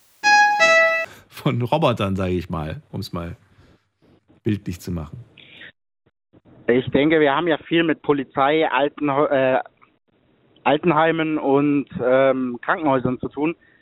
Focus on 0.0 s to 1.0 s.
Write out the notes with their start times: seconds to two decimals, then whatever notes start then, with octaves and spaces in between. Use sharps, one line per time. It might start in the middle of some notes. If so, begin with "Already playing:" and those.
0.24 G#5
0.60 E5